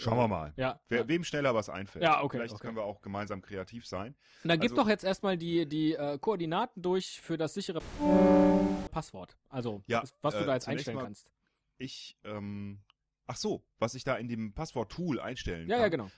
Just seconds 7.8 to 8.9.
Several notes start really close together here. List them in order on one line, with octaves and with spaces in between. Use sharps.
D4 F#3 G3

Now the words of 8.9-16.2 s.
Passwort. Also, Ja, was, du äh, da jetzt zunächst einstellen mal- kannst. Ich, ähm, ach so, was ich da in dem Passwort-Tool einstellen Ja, kann. ja, genau.